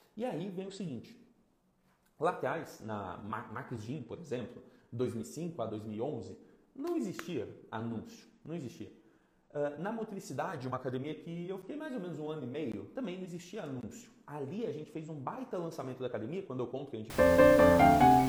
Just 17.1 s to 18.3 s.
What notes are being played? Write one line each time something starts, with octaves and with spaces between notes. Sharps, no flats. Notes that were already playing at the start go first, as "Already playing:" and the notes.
F2 C5 D5
D3 C5 D5
F2 C5 D5
D2 F5 G5
C3 F#5 G#5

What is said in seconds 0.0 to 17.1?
E aí vem o seguinte, lá atrás, na Max Gym, por exemplo, 2005 a 2011, não existia anúncio, não existia. Ah, na Motricidade, uma academia que eu fiquei mais ou menos um ano e meio, também não existia anúncio. Ali a gente fez um baita lançamento da academia, quando eu conto que a gente